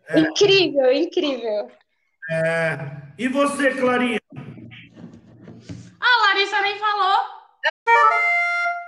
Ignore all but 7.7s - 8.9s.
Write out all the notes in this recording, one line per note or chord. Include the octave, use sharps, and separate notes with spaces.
A#4
D5
A4
F5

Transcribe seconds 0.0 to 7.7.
É. Incrível, incrível. É. E você, Clarinha? A Larissa nem falou.